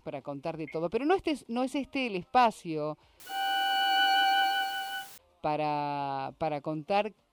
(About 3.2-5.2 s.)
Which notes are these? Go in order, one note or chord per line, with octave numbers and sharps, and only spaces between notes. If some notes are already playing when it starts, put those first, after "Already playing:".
G5 F#6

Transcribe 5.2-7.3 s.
para, para contar